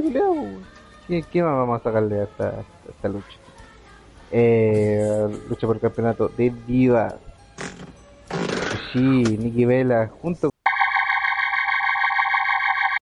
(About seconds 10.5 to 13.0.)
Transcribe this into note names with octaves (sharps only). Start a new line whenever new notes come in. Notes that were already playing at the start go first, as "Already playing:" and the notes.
G5 G#5 A#5 C6 C#6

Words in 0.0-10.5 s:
pelea. ¿Qué, qué más vamos a sacarle a esta, a esta lucha? Eh, lucha por el campeonato de Divas. Sí, Nikki Vela junto